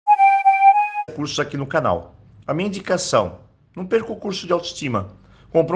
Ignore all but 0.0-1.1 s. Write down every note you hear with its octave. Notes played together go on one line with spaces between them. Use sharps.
G#5
G5
G5
G#5